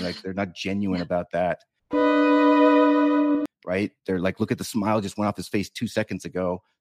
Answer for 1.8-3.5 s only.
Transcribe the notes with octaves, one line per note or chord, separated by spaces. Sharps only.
D4 B4 D#5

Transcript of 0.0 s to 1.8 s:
Like they're not genuine about that,